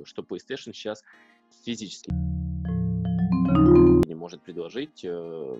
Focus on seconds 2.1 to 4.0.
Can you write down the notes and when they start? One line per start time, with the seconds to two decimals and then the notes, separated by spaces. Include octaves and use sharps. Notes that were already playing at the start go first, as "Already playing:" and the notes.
Already playing: D#2 C#3 F3
2.65 A2 F3
3.06 F3
3.19 F#3
3.32 C4
3.46 D#2 C#3 F3 C#4
3.55 D#4
3.66 F4
3.75 C4
3.86 C4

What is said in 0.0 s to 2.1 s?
что PlayStation сейчас физически